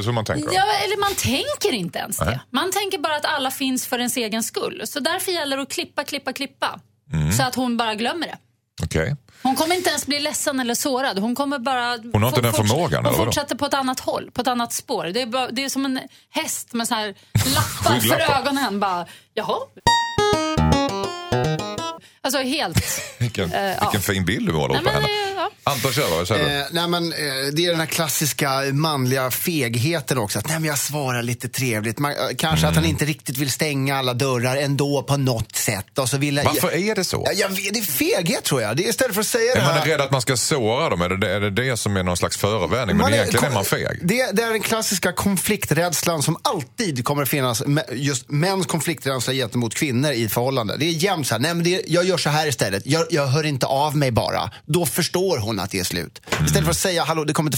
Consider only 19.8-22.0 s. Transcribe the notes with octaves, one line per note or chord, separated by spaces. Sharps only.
A#5
G#4
D#4
D#2
C#4
G3
F4
B2
D#3
G#3
E4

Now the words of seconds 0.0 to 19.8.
det så man tänker? Ja, eller man tänker inte ens det. Nej. Man tänker bara att alla finns för ens egen skull. Så därför gäller det att klippa, klippa, klippa. Mm. Så att hon bara glömmer det. Okej. Hon kommer inte ens bli ledsen eller sårad. Hon kommer bara... Hon har inte den förmågan, Hon fortsätter på ett annat håll, på ett annat spår. Det är, bara, det är som en häst med så här lappar för ögonen. Bara, jaha,